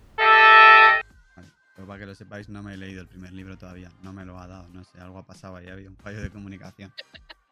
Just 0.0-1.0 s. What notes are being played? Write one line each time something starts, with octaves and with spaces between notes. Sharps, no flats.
G4 A4 D#5 E5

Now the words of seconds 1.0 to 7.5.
Vale, pues para que lo sepáis, no me he leído el primer libro todavía, no me lo ha dado, no sé, algo ha pasado ahí, había un fallo de comunicación.